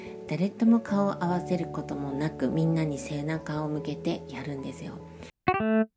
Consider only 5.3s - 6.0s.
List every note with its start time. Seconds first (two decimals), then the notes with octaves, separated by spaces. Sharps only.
5.48 F#4
5.54 G4
5.60 A3